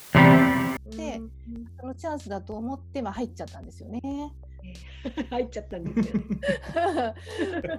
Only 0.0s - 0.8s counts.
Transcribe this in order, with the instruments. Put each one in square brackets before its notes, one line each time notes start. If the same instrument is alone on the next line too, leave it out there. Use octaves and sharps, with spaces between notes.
[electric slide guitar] E2 C3 G3